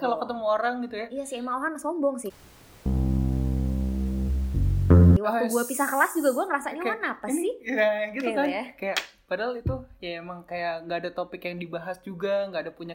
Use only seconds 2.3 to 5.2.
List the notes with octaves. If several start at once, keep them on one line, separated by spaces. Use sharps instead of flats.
C2
F#1
F2